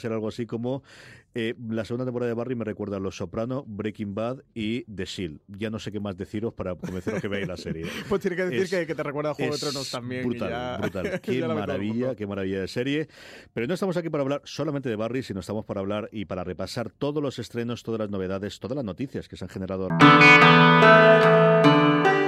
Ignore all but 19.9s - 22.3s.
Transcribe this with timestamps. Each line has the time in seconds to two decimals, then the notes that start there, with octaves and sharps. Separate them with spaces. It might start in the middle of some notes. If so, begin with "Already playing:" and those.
Already playing: E2
20.01 D3 B3
20.21 B3
20.41 E2 B3
20.82 A3
21.23 E2
21.64 D3
22.05 G4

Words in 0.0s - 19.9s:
ser algo así como eh, la segunda temporada de Barry me recuerda a Los Soprano, Breaking Bad y The Shield. Ya no sé qué más deciros para convenceros que veáis la serie. Pues tiene que decir Es- que, que te recuerda a Juego de Tronos también. Brutal, ya- brutal. Qué maravilla, qué maravilla de serie. Pero no estamos aquí para hablar solamente de Barry, sino estamos para hablar y para repasar todos los estrenos, todas las novedades, todas las noticias que se han generado a